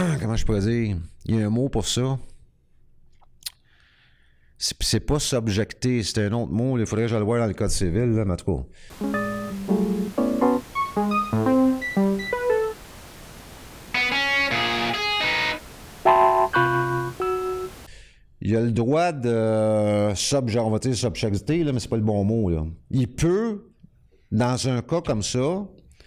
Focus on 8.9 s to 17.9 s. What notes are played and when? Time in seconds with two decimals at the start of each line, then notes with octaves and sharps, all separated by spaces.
9.01 G#3 C#4
9.13 A2 G#3 D5 D#6 A6
9.50 G3
9.68 F#3 G3 A3 F4 G#4
10.18 A3 B3 C#4 E4 C#5 D5
10.41 B3 C#4 F#4 B4 A5 C6
10.75 C#6
10.96 G#3
11.11 D#6
11.33 A2
11.46 C4
11.82 B6
11.97 G3
12.19 B6
12.33 B4
12.50 A4
13.95 B3
14.12 C#4
14.51 A#2 G#4
14.94 G#4
15.21 D#4 B4
16.05 F#4 E5 G5 A5 B5 C6
16.53 C3 F4 B5 C#6 F#6 G6
17.20 F#4 E6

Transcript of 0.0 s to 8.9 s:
comment je pourrais dire? Il y a un mot pour ça. C'est pas s'objecter, c'est un autre mot. Il faudrait que je le vois dans le code civil, là, mais